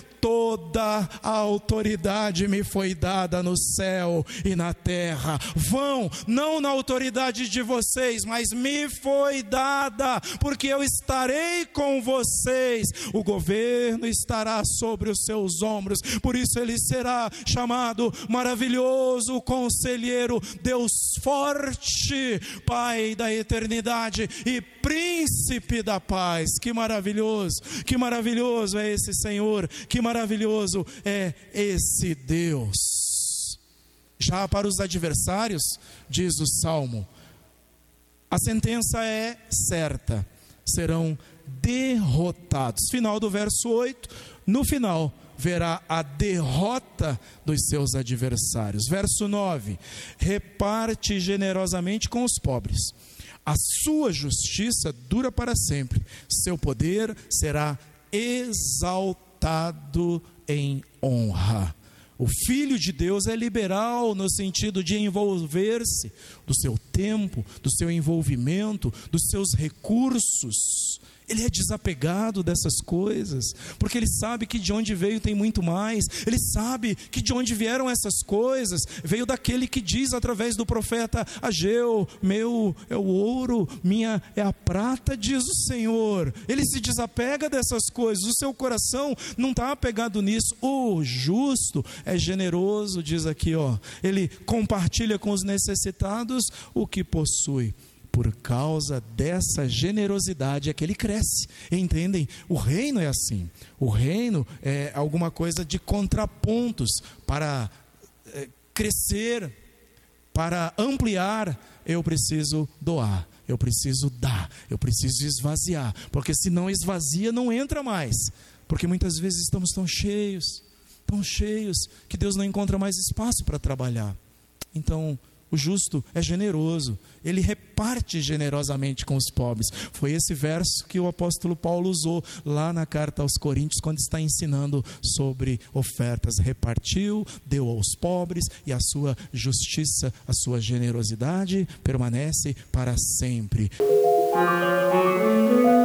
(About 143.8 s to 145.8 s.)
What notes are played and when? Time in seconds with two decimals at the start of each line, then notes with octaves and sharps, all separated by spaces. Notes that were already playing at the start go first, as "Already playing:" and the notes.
Already playing: F4 G#4 F5
143.89 B4
144.04 F5
144.18 F4
144.33 F3 G#5
144.47 D6
144.62 C#5
144.77 C#5
144.91 F#3 G#5
145.06 D6
145.20 A3 C#5
145.34 C#5
145.49 B3 B4
145.64 F5